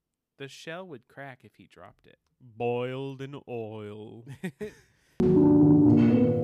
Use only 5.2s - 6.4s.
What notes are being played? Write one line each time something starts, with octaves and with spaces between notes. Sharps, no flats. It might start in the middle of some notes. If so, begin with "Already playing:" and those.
Already playing: D#2 F#3
D4
D3
A#2
B3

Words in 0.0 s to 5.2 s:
the shell would crack if he dropped it." boiled in oil.